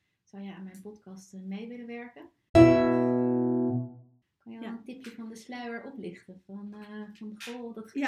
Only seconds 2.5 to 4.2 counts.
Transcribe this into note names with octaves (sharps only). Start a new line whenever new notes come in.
B2 E4 E5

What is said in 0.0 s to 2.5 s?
zou jij aan mijn podcast eh, mee willen werken?